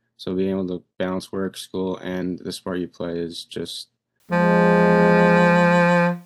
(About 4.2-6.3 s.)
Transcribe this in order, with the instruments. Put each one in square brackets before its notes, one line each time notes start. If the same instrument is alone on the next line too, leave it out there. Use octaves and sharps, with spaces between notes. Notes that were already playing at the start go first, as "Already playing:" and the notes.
[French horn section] E2 G#3 [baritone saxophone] F3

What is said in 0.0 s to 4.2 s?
so being able to balance work, school, and the sport you play is just,